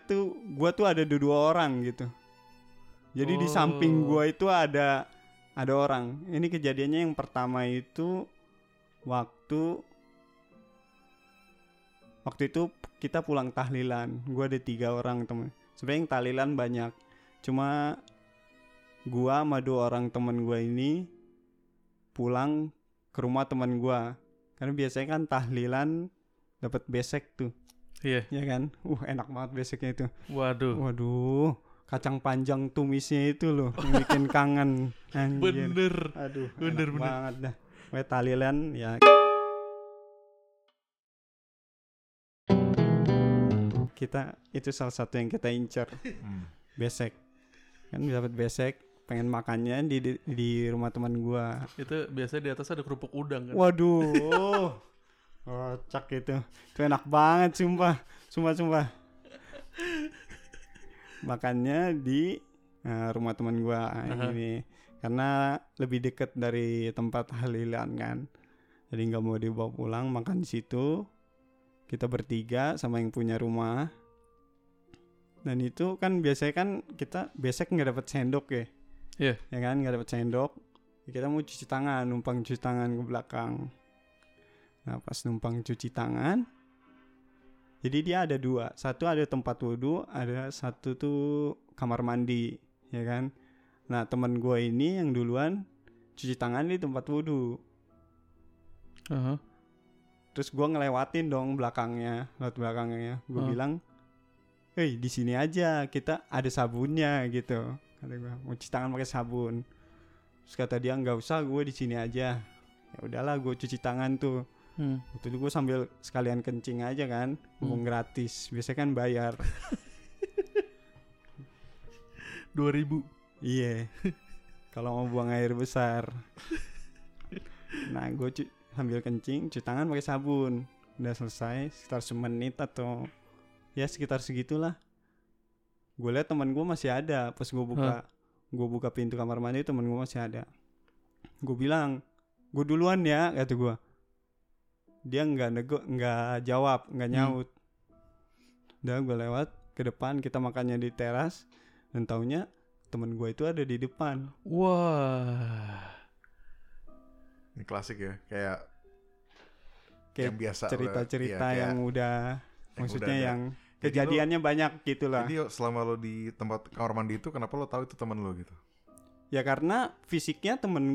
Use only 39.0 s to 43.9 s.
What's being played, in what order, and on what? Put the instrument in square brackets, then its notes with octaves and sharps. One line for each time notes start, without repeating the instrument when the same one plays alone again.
[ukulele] G#4 D5
[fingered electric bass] F#2 B2 F#3 G3
B2 D#3 E3 G#3
D2 B2 G3 B3
G#2
A1 B2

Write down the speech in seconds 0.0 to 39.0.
tuh Gua tuh ada dua orang gitu Jadi di samping Oh. gua itu ada Ada orang. Ini kejadiannya yang pertama itu Waktu Waktu itu kita pulang tahlilan. Gua ada tiga orang temen. Sebenarnya yang tahlilan banyak. Cuma Gua sama dua orang temen gua ini pulang ke rumah teman gua. Karena biasanya kan tahlilan dapat besek tuh. Iya. ya kan? Uh enak banget beseknya itu. Waduh. waduh kacang panjang tumisnya itu loh yang bikin kangen anjir Bener. aduh Bener, bener. banget dah tahlilan ya